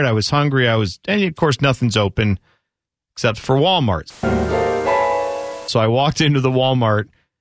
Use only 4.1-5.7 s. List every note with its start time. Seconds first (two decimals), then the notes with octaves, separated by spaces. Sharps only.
4.23 D#2 A2 G3 F#4 C5 F6
4.49 D#4 G4 A4 A#4 C5 F5
4.85 B4 C#5 E5 G#5 A5 B5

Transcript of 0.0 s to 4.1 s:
I was hungry. I was, and of course, nothing's open except for Walmart.